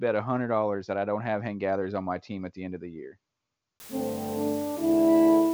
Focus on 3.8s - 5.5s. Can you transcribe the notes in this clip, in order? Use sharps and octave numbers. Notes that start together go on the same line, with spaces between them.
G2 D3 A3 C4
D4
E2 D3 A3 E4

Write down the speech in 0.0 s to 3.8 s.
bet a hundred dollars that I don't have Hank Gathers on my team at the end of the year.